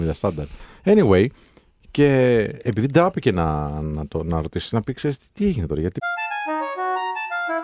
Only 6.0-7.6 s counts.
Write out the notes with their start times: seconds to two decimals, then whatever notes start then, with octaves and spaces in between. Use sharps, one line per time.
6.02 F5
6.17 A5
6.31 G#5
6.47 D#4
6.61 C#5
6.77 F#4
6.96 A#5
7.15 A5
7.31 F5
7.49 E4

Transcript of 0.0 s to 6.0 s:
στάνταρ. Anyway, και επειδή τράπηκε να, να, το, να ρωτήσει, να πει, ξέρεις, τι έγινε τώρα, γιατί